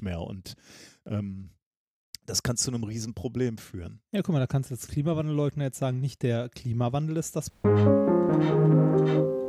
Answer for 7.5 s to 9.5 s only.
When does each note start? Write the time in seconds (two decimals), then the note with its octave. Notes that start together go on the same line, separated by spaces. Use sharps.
7.64 G#2 G#3
7.86 C#4
8.07 F3
8.29 D#3 D#4
8.51 G#4
8.72 C4
8.93 G4
9.15 C5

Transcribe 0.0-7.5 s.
mehr. Und ähm, das kann zu einem Riesenproblem führen. Ja, guck mal, da kannst du als Klimawandelleugner jetzt sagen, nicht der Klimawandel ist das